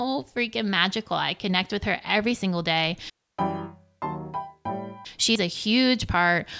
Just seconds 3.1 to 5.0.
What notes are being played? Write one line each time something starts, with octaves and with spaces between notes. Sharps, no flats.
F#2 E3 G3 G5 B5
D#2 D#3 F#3 A5 C6
G5 B5
A2 G3 G5 B5